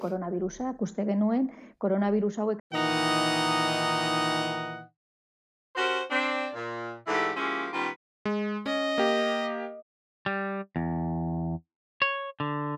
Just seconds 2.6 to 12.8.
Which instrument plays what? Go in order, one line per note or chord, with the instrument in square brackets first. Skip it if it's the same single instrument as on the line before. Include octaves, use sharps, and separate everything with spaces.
[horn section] A#2 D#3 E3 D#4 D#5 F#5
[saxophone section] C#4 F#4 G4 A#4 C5
C4 D4
A#2
G#2 E3 A3 D4 E4 G4
F3 G#3 A#3 C#4 E4 G4
D#3 G3 B3 C#4 F4 B4
[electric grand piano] G#3
[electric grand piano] C#4 [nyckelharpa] D#5
[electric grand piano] A#3 G4
[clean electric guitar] G3
E2
C#5
D3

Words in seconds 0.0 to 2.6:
koronavirusa, uste genuen, koronavirus hauek